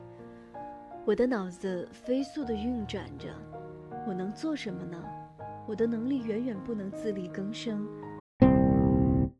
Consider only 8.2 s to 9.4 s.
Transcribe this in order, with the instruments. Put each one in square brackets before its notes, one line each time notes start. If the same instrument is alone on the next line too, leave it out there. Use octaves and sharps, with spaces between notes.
[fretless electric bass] D#1 C2 C4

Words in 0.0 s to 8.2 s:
我的脑子飞速的运转着，我能做什么呢？我的能力远远不能自力更生，